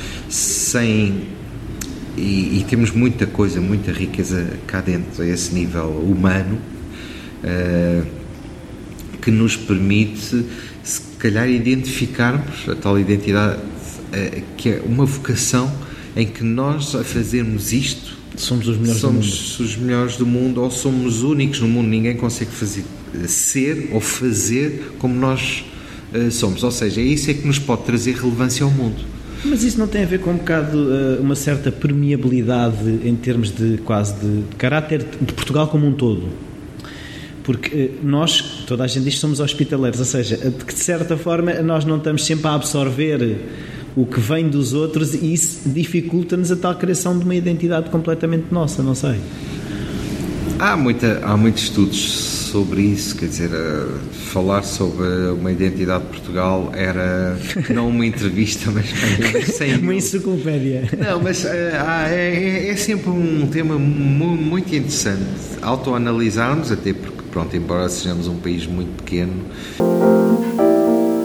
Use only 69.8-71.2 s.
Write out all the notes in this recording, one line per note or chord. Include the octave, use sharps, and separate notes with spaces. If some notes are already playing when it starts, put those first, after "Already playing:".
Already playing: F3 A3 C4 G4 A#4
A3 C4 G4 A#4
A#3
E4 G4 D5
A#3